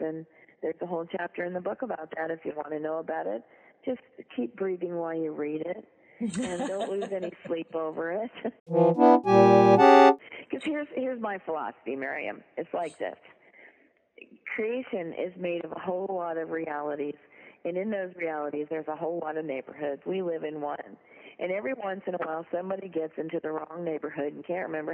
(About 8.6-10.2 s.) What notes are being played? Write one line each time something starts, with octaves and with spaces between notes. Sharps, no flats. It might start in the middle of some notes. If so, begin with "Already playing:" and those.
E3 F3
B3 D4 E4
A#2 G3 G4 G#5
C#4 G4 G#4 F#5 A5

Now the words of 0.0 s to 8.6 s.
And there's a whole chapter in the book about that. If you want to know about it, just keep breathing while you read it and don't lose any sleep over it.